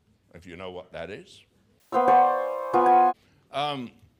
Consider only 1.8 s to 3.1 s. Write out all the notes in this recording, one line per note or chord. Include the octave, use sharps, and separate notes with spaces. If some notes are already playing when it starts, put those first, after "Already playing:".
B3 C5 F5 E6
C5 D5 G#5 C#6
B3 F4 G#5 C#6
G#5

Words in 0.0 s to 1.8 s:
if you know what that is